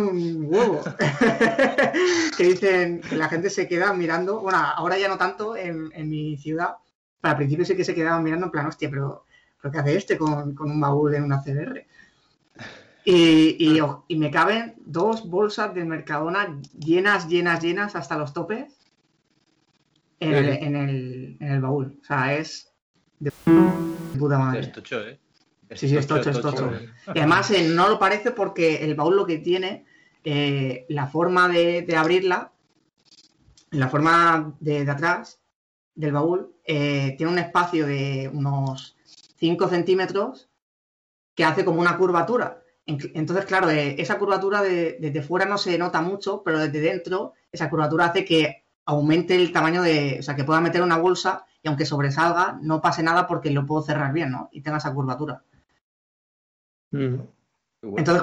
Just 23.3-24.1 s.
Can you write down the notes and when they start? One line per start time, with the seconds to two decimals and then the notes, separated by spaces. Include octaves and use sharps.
23.47 E3
23.57 F#3
23.66 E3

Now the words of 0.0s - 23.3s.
un huevo. que dicen que la gente se queda mirando, bueno, ahora ya no tanto en, en mi ciudad, pero al principio sí que se quedaban mirando en plan, hostia, pero, pero ¿qué hace este con, con un baúl en una CBR? Y, y, me caben dos bolsas del Mercadona llenas, llenas, llenas hasta los topes en el, en el, en el baúl. O sea, es de